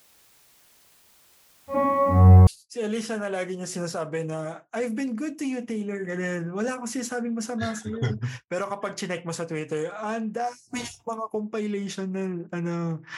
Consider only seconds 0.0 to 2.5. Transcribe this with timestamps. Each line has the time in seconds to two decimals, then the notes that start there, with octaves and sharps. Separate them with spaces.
1.71 C#4
2.11 F#2